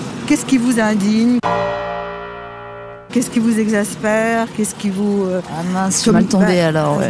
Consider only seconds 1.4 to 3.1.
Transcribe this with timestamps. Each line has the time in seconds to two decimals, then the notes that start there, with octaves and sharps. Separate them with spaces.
1.43 A#1 A#4 D5 F5 G#5 B5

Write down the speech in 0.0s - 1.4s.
Qu'est-ce qui vous indigne?